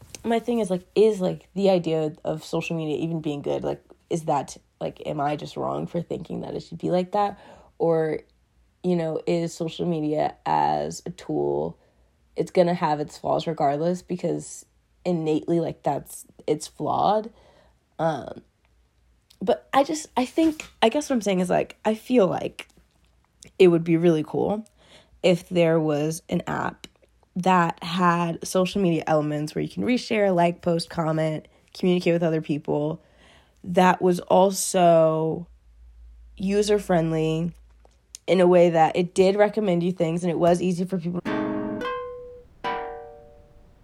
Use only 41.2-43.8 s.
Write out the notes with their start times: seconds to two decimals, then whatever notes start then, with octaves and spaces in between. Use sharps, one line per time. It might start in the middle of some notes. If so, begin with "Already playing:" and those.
41.25 A2 C3 G#3 A3 D#4 A4
41.81 B4 C6
42.64 A#4 D5 F#5 G5 B5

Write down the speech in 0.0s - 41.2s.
my thing is like, is like the idea of social media even being good? Like, is that like, am I just wrong for thinking that it should be like that? Or, you know, is social media as a tool it's going to have its flaws regardless because innately like that's it's flawed um but i just i think i guess what i'm saying is like i feel like it would be really cool if there was an app that had social media elements where you can reshare like post comment communicate with other people that was also user friendly in a way that it did recommend you things and it was easy for people